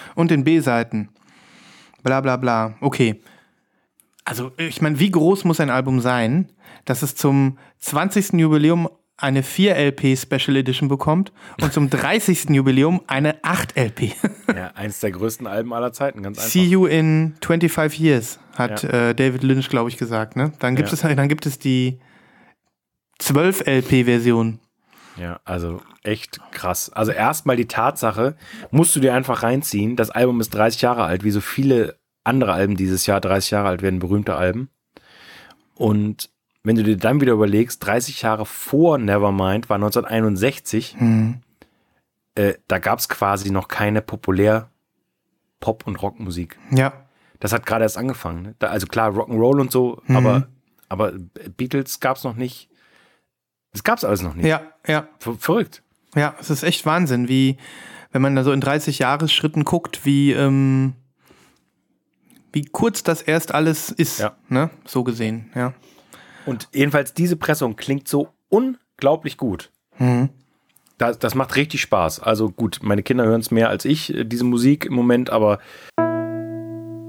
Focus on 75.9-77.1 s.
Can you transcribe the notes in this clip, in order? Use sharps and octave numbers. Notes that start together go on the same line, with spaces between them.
A#2 E4